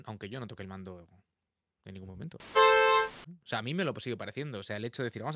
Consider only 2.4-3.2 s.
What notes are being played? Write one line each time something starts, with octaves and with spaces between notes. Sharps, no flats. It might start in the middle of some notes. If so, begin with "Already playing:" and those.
A4 C5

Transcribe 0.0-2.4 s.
aunque yo no toque el mando en ningún momento.